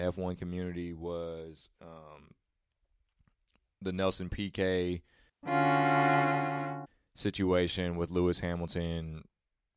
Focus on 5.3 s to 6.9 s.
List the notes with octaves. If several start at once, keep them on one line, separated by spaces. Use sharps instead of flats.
D3 C#4 F4 F#4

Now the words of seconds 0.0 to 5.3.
F1 community was um, the Nelson Piquet